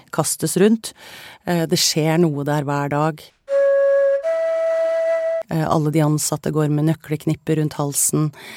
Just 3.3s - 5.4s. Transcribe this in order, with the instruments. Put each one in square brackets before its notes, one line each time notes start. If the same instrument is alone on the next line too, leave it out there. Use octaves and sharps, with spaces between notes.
[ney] C#5
E5